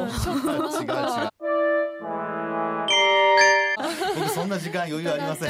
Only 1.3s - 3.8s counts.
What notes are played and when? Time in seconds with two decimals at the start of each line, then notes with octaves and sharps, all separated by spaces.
1.42 E4 D5
2.01 A2 E3 G#3
2.88 G4 D5 A#5 C7 D7 G7
3.37 G#6 A6 D7